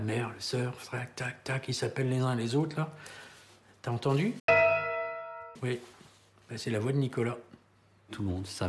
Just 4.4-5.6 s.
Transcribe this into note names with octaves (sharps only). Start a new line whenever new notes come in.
A#4 E5 D#7 E7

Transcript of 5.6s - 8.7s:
Oui. Ben, c'est la voix de Nicolas. Tout le monde, sa